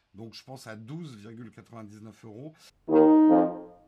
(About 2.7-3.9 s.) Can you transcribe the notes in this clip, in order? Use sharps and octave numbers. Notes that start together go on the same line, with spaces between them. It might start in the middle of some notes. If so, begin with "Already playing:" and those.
D#2 D#3 D#4
F2 F3